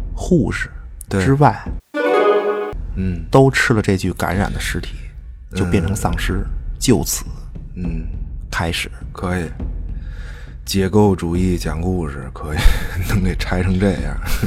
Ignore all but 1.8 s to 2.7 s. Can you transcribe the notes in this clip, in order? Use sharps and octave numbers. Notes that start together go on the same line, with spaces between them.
D4
B4
F#4
G#4
G#3